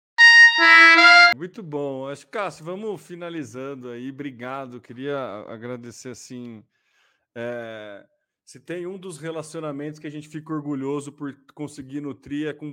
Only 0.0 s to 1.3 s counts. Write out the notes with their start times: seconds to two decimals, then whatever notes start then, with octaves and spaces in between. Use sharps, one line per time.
0.19 A#5
0.60 E4
0.97 F5